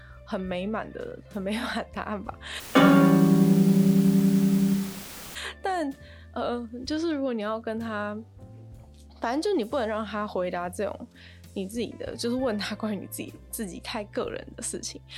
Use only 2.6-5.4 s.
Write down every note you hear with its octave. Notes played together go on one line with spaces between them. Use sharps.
E3 F#3 G3 C#4 C#5 D5